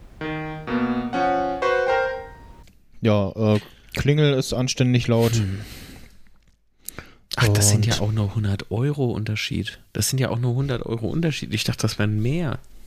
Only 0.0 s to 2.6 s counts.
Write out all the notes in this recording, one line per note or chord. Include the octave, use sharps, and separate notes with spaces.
D#3
B2 A#3 B3
F3 C#4 F#5
F#4 B4 C5 C#6
A#4 C5 G5
A#5